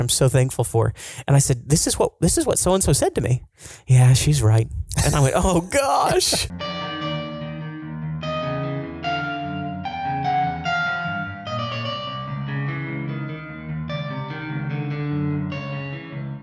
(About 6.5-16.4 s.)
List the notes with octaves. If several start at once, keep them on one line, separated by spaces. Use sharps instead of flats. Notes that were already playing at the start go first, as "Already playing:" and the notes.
Already playing: F2
D#3 D5
D#3
D#2 D5
D#2
D#3
D#3
D#2
D#2
E2 D#5
C#3
E3
E2
D3 F5
D3
F#2
F#2
E2 G5
C#3
E3 F#5
E2
E3 F5
E3
G2
G2
A#2 D#5
D5
A#2 C#5
C2 D5
C2
C#2
C#3
E3
C#2
D#3
D#3
D#2
D#2
C#2 D5
C3
D#3
C#2
D3
D3
F#2
F#2
C#2 C#5
C#3
E3
C#2